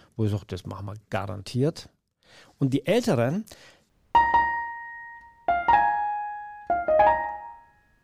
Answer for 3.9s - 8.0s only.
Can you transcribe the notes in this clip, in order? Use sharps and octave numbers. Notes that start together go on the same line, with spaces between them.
A#5
A#5
F5
A#5
G#5
F5
D#5
G#5
A#5